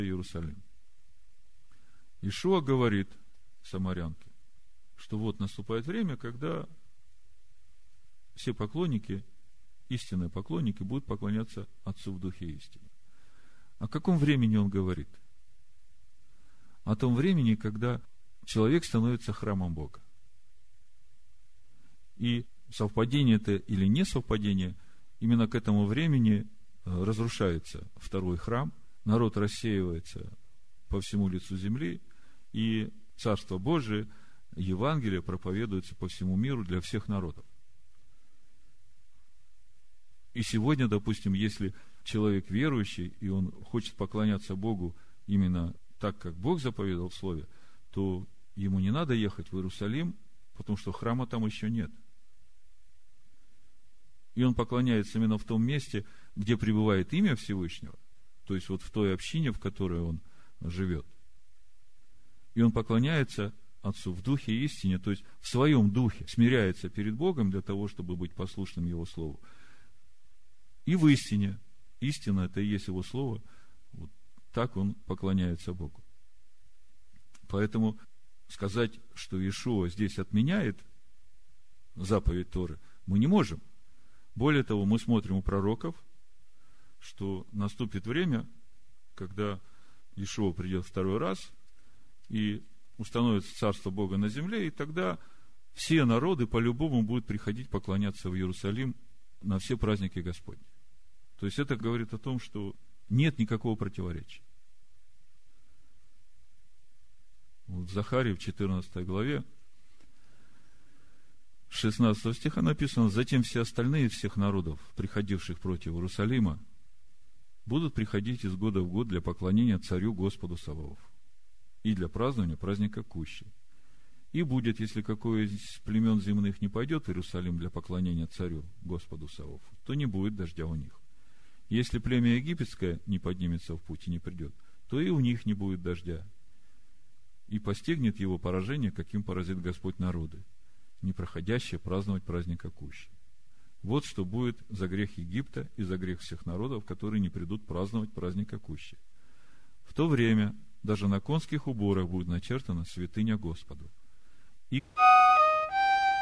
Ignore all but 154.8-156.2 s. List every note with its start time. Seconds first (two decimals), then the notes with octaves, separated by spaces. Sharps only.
154.99 F#5 D#6
155.39 D#5
155.72 G5